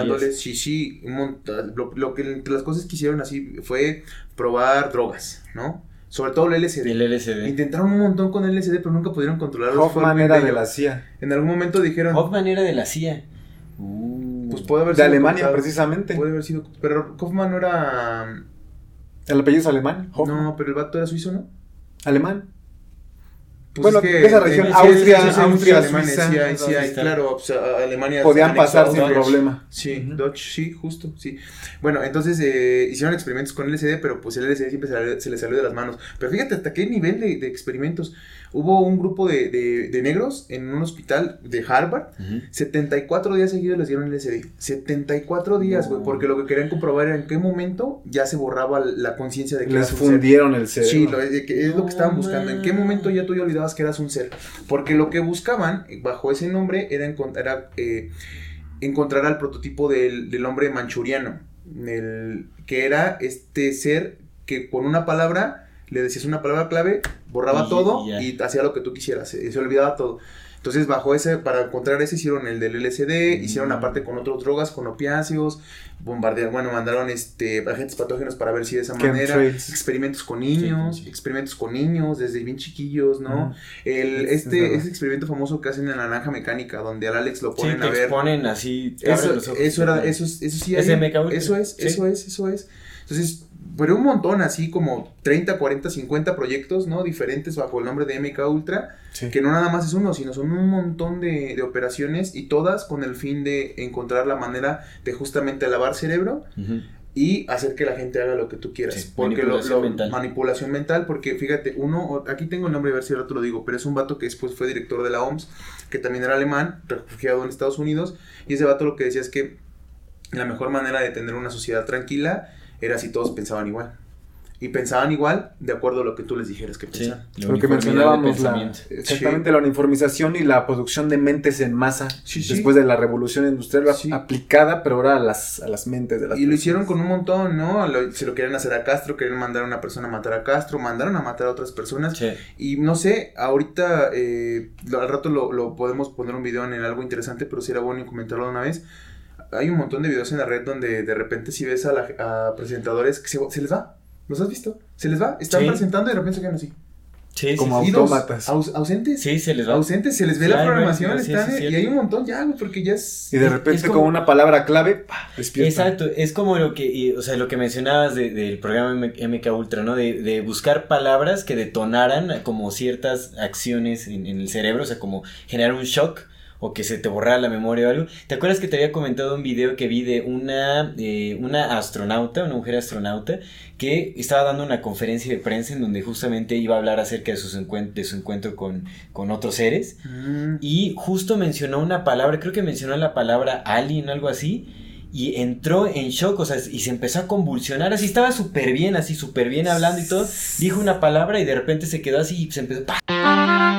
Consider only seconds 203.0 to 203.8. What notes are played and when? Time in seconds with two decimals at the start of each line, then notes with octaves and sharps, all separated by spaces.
203.09 F3
203.24 G3 D4
203.36 D4
203.47 F4
203.59 F4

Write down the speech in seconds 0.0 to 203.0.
dándoles, sí, sí, un montón- lo, lo que las cosas que hicieron así fue probar drogas, ¿no? Sobre todo el LSD. El LSD. Intentaron un montón con el LSD, pero nunca pudieron controlarlo. Hoffman era de la CIA. En algún momento dijeron, Hoffman era de la CIA. Uh. pues puede haber De sido Alemania, controlado. precisamente. Puede haber sido, pero Kaufman no era... El apellido es alemán. Hoffman. No, pero el vato era suizo, ¿no? Alemán. Pues Bueno, es que de esa región, Austria, sí, sí, sí, Austria, alemanes, Suiza, sí hay, sí hay, claro, o sea, Alemania Podían pasar sin Dodge. problema. Sí, Ujú. Dodge, sí, justo, sí. Bueno, entonces eh, hicieron experimentos con LSD, pero pues el LSD siempre se, le- se le salió de las manos. Pero fíjate hasta qué nivel de, de experimentos. Hubo un grupo de, de- de negros en un hospital de Harvard. Ujú. 74 días seguidos les dieron LSD. 74 días, güey, No. porque lo que querían comprobar era en qué momento ya se borraba la conciencia de que Les eras un ser. fundieron el cerebro. Sí, lo, es, que es lo que estaban buscando. ¿En qué man. momento ya tú ya olvidabas que eras un ser? Porque lo que buscaban eh, bajo ese nombre era, encont- era, eh, encontrar al prototipo del, del hombre manchuriano. El, que era este ser que con una palabra, le decías una palabra clave, borraba Y- todo y hacía lo que tú quisieras. Se, se olvidaba todo. Entonces, bajo ese, para encontrar ese, hicieron el del LSD, Mm. hicieron aparte con otras drogas, con opiáceos, bombardearon, bueno, mandaron este agentes patógenos para ver si de esa manera Chemtrails. experimentos con niños, Sí, sí. experimentos con niños desde bien chiquillos, ¿no? Ujú. El, Es- es este, verdad. este experimento famoso que hacen en la naranja mecánica, donde al Alex lo Sí, ponen te a ver. exponen así. Eso, los ojos. eso era, eso, es- eso sí Es. Eso es, Sí. eso es, eso es. Entonces, pero un montón, así como 30, 40, 50 proyectos, ¿no? Diferentes bajo el nombre de MK Ultra, Sí. que no nada más es uno, sino son un montón de, de operaciones y todas con el fin de encontrar la manera de justamente lavar cerebro y hacer que la gente haga lo que tú quieras. Sí, porque lo- manipulación lo- mental. manipulación mental, porque fíjate, uno, aquí tengo el nombre, a ver si ahora te lo digo, pero es un vato que después fue director de la OMS, que también era alemán, refugiado en Estados Unidos, y ese vato lo que decía es que la mejor manera de tener una sociedad tranquila era si todos pensaban igual. Y pensaban igual de acuerdo a lo que tú les dijeras que pensaban. Lo que mencionábamos, la, exactamente la uniformización y la producción de mentes en masa Sí, sí. después de la revolución industrial Sí. aplicada, pero ahora a las, a las mentes de las Y lo hicieron con un montón, ¿no? Lo- se lo querían hacer a Castro, querían mandar a una persona a matar a Castro, mandaron a matar a otras personas. Sí. Y no sé, ahorita eh, al rato lo, lo podemos poner un video en el algo interesante, pero sería bueno comentarlo de una vez. Hay un montón de videos en la red donde de repente si ves a, la- a presentadores que se, se les va. ¿Los has visto? Se les va. Están Sí. presentando y de repente se quedan así. Sí, Como sí. Autómatas. aus- ausentes. Sí, se les va. Ausentes, se les ve Sí, la programación, sí, están, sí, sí, y hay un montón ya, porque ya es... Y de repente es con como- una palabra clave, ¡pah! despierta. Exacto, es como lo que, y, o sea, lo que mencionabas de- del programa M- MK Ultra, ¿no? De, de buscar palabras que detonaran como ciertas acciones en, en el cerebro, o sea, como generar un shock o que se te borrara la memoria o algo. ¿Te acuerdas que te había comentado un video que vi de una, eh, una astronauta, una mujer astronauta, que estaba dando una conferencia de prensa en donde justamente iba a hablar acerca de, sus de su encuentro con, con otros seres? Mm, Y justo mencionó una palabra, creo que mencionó la palabra alien, algo así. Y entró en shock, o sea, y se empezó a convulsionar, así estaba súper bien, así súper bien hablando y todo. Dijo una palabra y de repente se quedó así y se empezó, ¡pah!